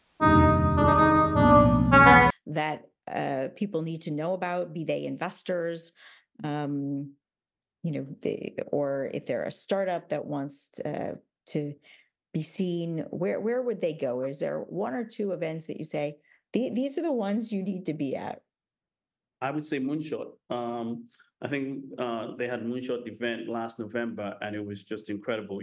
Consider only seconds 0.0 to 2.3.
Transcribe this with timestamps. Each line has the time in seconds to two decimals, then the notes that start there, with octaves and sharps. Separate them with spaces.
0.21 F1 D#2 D3 G3 D#4
0.77 C3 D#3 G#3 D4
0.87 D#4
0.97 D#4
1.35 B1 A2 F3 A#3 C#4 D4
1.92 E2 C#3 E3 G#3 C#4
2.06 B3